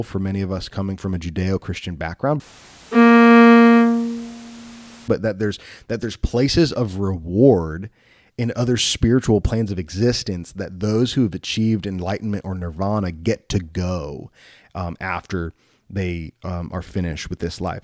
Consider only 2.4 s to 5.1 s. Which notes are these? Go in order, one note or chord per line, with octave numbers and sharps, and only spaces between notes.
A#3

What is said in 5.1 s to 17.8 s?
But that there's that there's places of reward in other spiritual planes of existence that those who have achieved enlightenment or nirvana get to go um, after they um, are finished with this life.